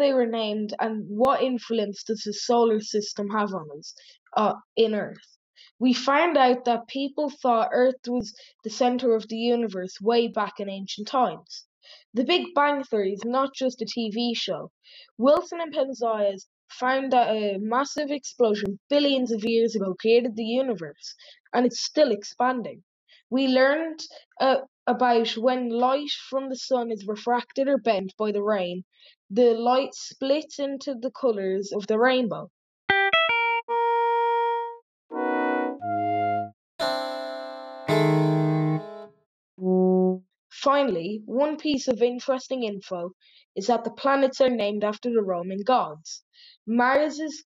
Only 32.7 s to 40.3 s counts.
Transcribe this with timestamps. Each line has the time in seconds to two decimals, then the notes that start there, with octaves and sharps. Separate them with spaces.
32.90 G4
33.13 E5
33.29 A#4
33.70 A#4
35.13 B3 C#4 D#4 F#4 A#4 B4
35.83 G#2 F5
36.80 C4 D4 E4
37.89 D#3 G#3 E4 A4
39.61 F#3